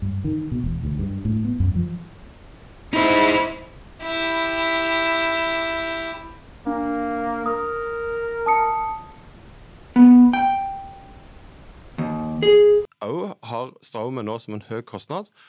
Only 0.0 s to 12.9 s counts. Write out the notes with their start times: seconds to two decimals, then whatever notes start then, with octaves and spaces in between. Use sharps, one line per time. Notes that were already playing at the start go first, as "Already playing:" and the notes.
0.02 G2
0.24 D#3
0.51 B2
0.64 E1
0.84 D2
0.99 G2
1.25 A2
1.45 B3
1.60 F#2
1.76 F3
2.94 D#4 E4 C5
4.03 E4 G4
6.67 A#3 D4
7.46 A#4 D#6
8.46 A5 D#6 C#7
9.96 B3
10.33 G5
11.98 D#2
12.42 G#4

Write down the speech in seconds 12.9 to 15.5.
òg har strømmen nå som en høy kostnad.